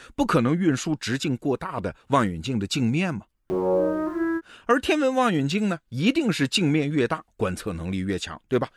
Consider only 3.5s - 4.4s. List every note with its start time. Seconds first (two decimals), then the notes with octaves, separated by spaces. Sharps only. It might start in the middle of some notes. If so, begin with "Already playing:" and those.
Already playing: F#2
3.72 D#4
4.07 F4
4.14 E4